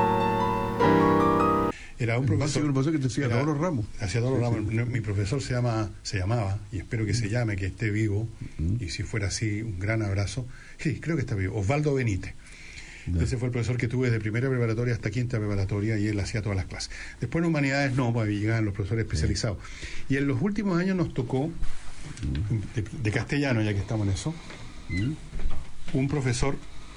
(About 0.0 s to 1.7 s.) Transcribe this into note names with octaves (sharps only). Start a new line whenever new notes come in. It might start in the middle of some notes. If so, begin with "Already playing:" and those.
Already playing: A2 F#3 A#3 A5
A5
B5
G2 E3 G3 A#3 B5
C#6
D6
D#6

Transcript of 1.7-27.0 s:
Era un profesor. un profesor que te todos los ramos. Hacía todos los Sí, ramos. sí. Mi profesor se llama, se llamaba, y espero que se llame, que esté vivo, y si fuera así, un gran abrazo. Sí, creo que está vivo. Osvaldo Benítez. Ese fue el profesor que tuve desde primera preparatoria hasta quinta preparatoria y él hacía todas las clases. Después en humanidades no, pues llegaban los profesores especializados. Y en los últimos años nos tocó de, de castellano, ya que estamos en eso, un profesor